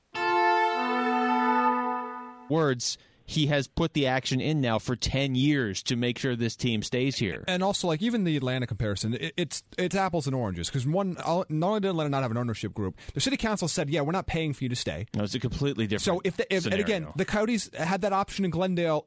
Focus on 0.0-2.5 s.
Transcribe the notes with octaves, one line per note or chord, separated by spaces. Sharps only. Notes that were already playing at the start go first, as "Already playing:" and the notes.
F4 A4
B3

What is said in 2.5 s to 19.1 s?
words, he has put the action in now for 10 years to make sure this team stays here. And also, like, even the Atlanta comparison, it, it's it's apples and oranges. Because one, not only did Atlanta not have an ownership group, the city council said, yeah, we're not paying for you to stay. No, it's a completely different So if, the, if and again, the Coyotes had that option in Glendale,